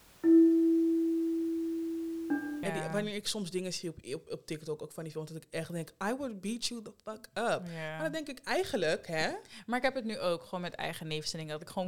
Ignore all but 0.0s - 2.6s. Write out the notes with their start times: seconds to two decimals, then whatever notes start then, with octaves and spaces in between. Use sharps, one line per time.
0.24 E4
2.30 D4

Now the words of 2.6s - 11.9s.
en die- wanneer ik soms dingen zie op, op, op TikTok, ook van die films, dat ik echt denk, I would beat you the fuck up. Ja. Maar dan denk ik eigenlijk, hè? Maar ik heb het nu ook gewoon met eigen neefjes en dingen, dat ik gewoon